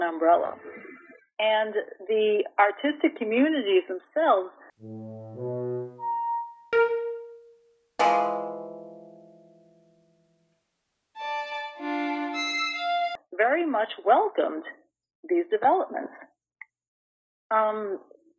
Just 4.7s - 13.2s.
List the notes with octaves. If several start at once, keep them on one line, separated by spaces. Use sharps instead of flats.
A2
B2
A#5
A#4
E3 F3 G#3
D5 A5
D4 F4
E6 C7
F5